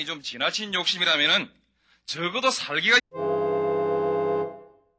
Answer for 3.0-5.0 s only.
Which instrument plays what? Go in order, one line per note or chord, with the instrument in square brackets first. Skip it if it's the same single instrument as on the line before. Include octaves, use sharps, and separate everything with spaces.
[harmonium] G2 C#3 E3 C5